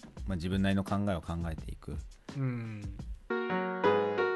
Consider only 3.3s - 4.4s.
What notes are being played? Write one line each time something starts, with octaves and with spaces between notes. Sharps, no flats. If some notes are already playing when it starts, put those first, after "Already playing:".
Already playing: A#3 F#4 A#4
F#3
G#2 G#4 B4
F#4 A#4